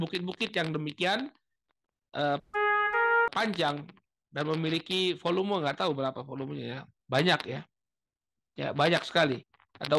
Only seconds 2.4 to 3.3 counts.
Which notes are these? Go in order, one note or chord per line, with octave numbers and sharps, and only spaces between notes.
G#4
A#4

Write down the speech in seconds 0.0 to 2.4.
bukit-bukit yang demikian uh,